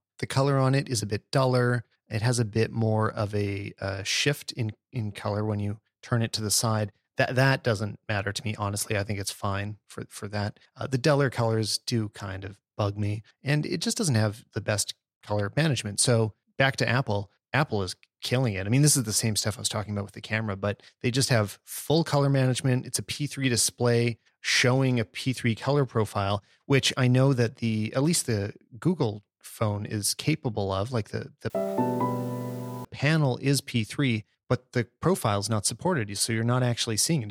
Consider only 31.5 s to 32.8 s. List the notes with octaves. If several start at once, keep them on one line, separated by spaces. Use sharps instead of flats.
G3 E5
B2 A5
B2 B5